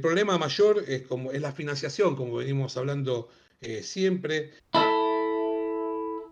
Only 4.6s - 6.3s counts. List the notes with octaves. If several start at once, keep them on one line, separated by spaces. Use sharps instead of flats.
E4 A4 E5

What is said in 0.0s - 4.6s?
problema mayor es, como, es la financiación, como venimos hablando eh, siempre.